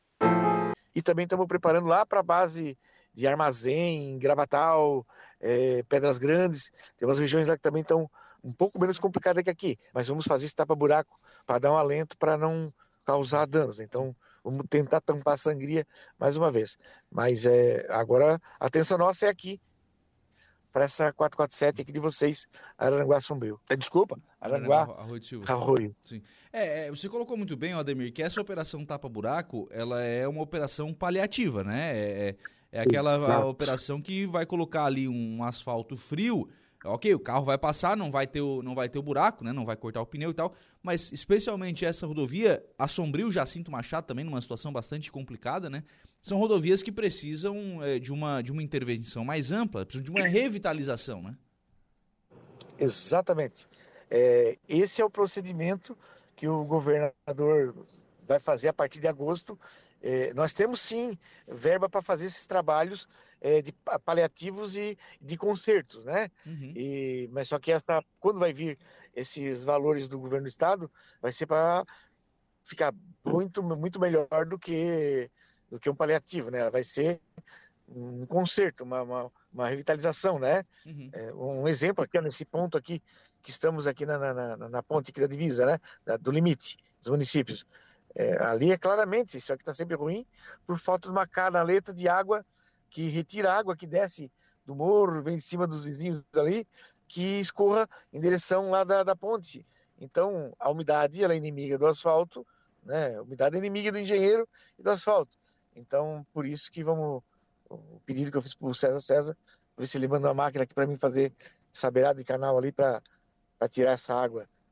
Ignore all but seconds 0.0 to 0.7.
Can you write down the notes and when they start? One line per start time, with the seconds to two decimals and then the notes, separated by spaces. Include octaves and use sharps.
0.21 A2 F3 A3 A4
0.43 G#4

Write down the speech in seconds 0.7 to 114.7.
E também estamos preparando lá para a base de Armazém, Gravatal, é, Pedras Grandes. Tem umas regiões lá que também estão um pouco menos complicadas que aqui, mas vamos fazer esse tapa-buraco para dar um alento para não causar danos. Então, vamos tentar tampar a sangria mais uma vez. Mas é, agora a atenção nossa é aqui, para essa 447 aqui de vocês, Aranguá Sombrio. É, desculpa, Aranguá, Arroio de Silva. Arroio. Sim. É, é, você colocou muito bem, Ademir, que essa operação tapa-buraco, ela é uma operação paliativa, né? É, é, é aquela operação que vai colocar ali um asfalto frio Ok, o carro vai passar, não vai ter o, não vai ter o buraco, né? Não vai cortar o pneu e tal. Mas especialmente essa rodovia, a Sombrio Jacinto Machado também numa situação bastante complicada, né? São rodovias que precisam é, de, uma, de uma intervenção mais ampla, precisam de uma revitalização, né? Exatamente. É, esse é o procedimento que o governador vai fazer a partir de agosto é, nós temos sim verba para fazer esses trabalhos é, de paliativos e de consertos, né? Uhum. E, mas só que essa, quando vai vir esses valores do governo do estado, vai ser para ficar muito, muito melhor do que do que um paliativo, né? Vai ser um conserto, uma, uma, uma revitalização, né? Uhum. É, um exemplo aqui, nesse ponto aqui, que estamos aqui na, na, na, na ponte aqui da divisa, né? Da, do limite dos municípios. É, ali é claramente, isso aqui está sempre ruim, por falta de uma canaleta de água que retira a água que desce do morro, vem de cima dos vizinhos ali, que escorra em direção lá da, da ponte. Então, a umidade ela é inimiga do asfalto, né? A umidade é inimiga do engenheiro e do asfalto. Então, por isso que vamos. O pedido que eu fiz para o César César, ver se ele manda uma máquina aqui para mim fazer essa beirada de canal ali para tirar essa água,